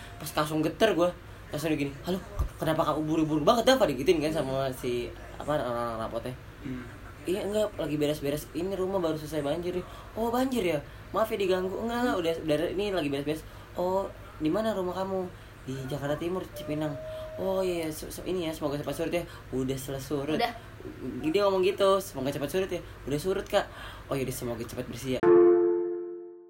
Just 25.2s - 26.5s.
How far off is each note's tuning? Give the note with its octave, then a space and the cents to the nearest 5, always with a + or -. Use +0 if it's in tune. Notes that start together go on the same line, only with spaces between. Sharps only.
F4 +0 A4 +0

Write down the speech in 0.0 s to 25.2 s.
Pas langsung geter gue langsung gini halo ke- kenapa kamu buru-buru banget dah pada gituin kan sama si apa orang-orang rapotnya. Hmm. iya enggak lagi beres-beres ini rumah baru selesai banjir nih. oh banjir ya? Maaf ya diganggu. Enggak enggak udah udah ini lagi beres-beres. Oh di mana rumah kamu? Di Jakarta Timur Cipinang oh iya, iya se- se- ini ya semoga cepat surut ya. Udah selesai surut. Udah. dia ngomong gitu semoga cepat surut ya. Udah surut kak. Oh iya semoga cepat bersih ya.